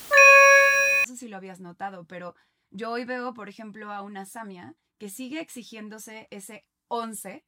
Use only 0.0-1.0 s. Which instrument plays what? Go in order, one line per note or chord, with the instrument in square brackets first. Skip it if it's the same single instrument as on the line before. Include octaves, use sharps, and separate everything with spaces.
[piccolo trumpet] C#5 [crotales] A6 D#7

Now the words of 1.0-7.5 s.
sé si lo habías notado, pero yo hoy veo, por ejemplo, a una Samia que sigue exigiéndose ese 11,